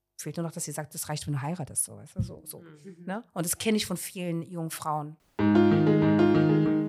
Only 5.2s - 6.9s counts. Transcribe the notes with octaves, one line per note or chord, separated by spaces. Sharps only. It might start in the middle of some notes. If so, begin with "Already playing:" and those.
G#2
F4
D#3
G#3
G#2
F4
D#3
G#3
D#3